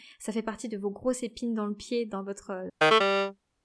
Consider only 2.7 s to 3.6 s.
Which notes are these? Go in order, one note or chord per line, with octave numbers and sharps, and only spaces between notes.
D#3
A3
G3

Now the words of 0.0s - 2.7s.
ça fait partie de vos grosses épines dans le pied dans votre